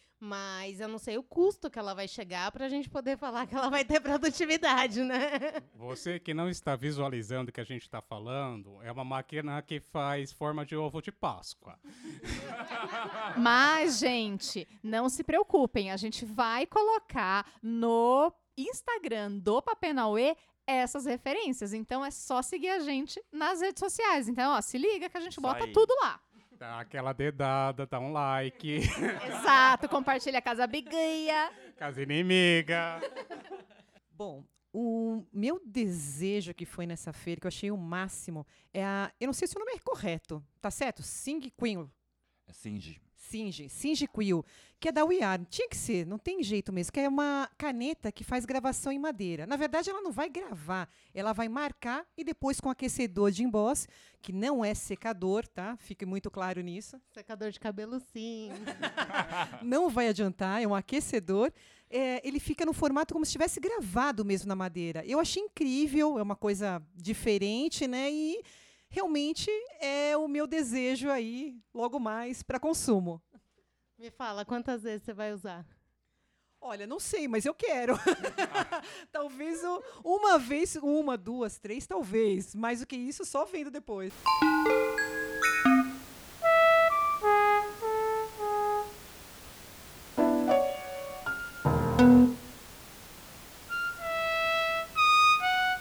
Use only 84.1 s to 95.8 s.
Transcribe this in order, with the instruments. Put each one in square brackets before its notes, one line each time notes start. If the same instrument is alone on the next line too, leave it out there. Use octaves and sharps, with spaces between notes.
[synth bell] A5 C6
D#4
A4 C5
G#6
E6 F#6 A#6 C#7 D#7
C4
[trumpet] E5
D6
G#4
A4
G#4
[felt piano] B3 D4 E4
C#5 D5 F#5
F6
E1 D#2
[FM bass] B3
[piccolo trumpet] F6
E5
D#6
F#5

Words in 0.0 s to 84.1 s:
Mas eu não sei o custo que ela vai chegar pra gente poder falar que ela vai ter produtividade, né? Você que não está visualizando o que a gente está falando, é uma máquina que faz forma de ovo de Páscoa. Mas, gente, não se preocupem, a gente vai colocar no Instagram do Papenauê essas referências. Então é só seguir a gente nas redes sociais. Então, ó, se liga que a gente Isso bota aí. tudo lá. Dá aquela dedada, dá um like, Exato, compartilha a casa biguinha. casa inimiga. Bom, o meu desejo que foi nessa feira, que eu achei o máximo, é a. Eu não sei se o nome é correto, tá certo? Sing Queen. É Singe. Singe, Singe Quill, que é da WeArt. Tinha que ser, não tem jeito mesmo, que é uma caneta que faz gravação em madeira. Na verdade, ela não vai gravar, ela vai marcar e depois com aquecedor de embosse, que não é secador, tá? Fique muito claro nisso. Secador de cabelo, sim. Não vai adiantar, é um aquecedor. É, ele fica no formato como se tivesse gravado mesmo na madeira. Eu achei incrível, é uma coisa diferente, né? E realmente é o meu desejo aí, logo mais, para consumo. Me fala, quantas vezes você vai usar? Olha, não sei, mas eu quero. talvez o- uma vez, uma, duas, três, talvez. Mais do que isso, só vendo depois.